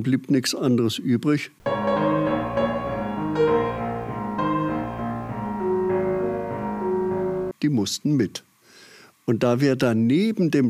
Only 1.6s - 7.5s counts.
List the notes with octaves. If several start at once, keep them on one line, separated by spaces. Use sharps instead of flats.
G#2 C#5
C#5
D#3 C5
A#1 C#5
A#1 C#5
G#2
D#3
A#4
A#1 C5
A#1
G#2
D#3 C5
A#1
A#1
G#2
F#3
G#1
A#3
G#2
F#3
G#1